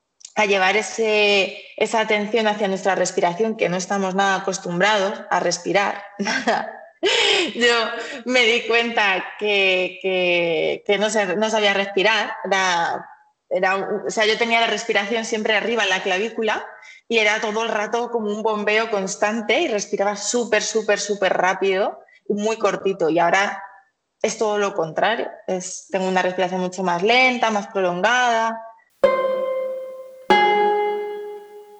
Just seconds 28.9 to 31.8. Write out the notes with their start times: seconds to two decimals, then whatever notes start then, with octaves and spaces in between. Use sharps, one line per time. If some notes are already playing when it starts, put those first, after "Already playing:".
29.04 C5
30.30 G#4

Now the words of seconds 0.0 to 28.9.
a llevar ese, esa atención hacia nuestra respiración, que no estamos nada acostumbrados a respirar, nada. Yo me di cuenta que, que, no, no, sabía respirar, era, o sea, yo tenía la respiración siempre arriba en la clavícula y era todo el rato como un bombeo constante y respiraba súper, súper, súper rápido y muy cortito. Y ahora es todo lo contrario. Es, tengo una respiración mucho más lenta, más prolongada.